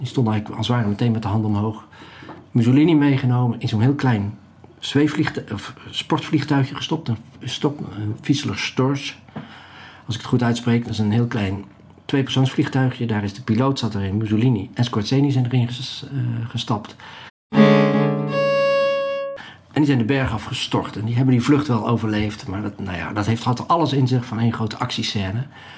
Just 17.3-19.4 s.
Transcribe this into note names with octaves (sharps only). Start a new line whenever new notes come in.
D3 G#3 C#4
D3
C#5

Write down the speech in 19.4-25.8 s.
En die zijn de berg afgestort. En die hebben die vlucht wel overleefd. Maar dat, nou ja, dat heeft, had alles in zich van één grote actiescène.